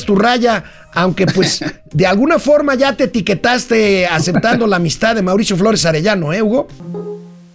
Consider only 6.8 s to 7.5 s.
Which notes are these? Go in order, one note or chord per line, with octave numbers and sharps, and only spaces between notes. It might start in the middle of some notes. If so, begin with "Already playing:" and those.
Already playing: F3
G#4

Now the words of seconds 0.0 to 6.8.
tu raya, aunque pues de alguna forma ya te etiquetaste aceptando la amistad de Mauricio Flores Arellano, ¿eh, Hugo?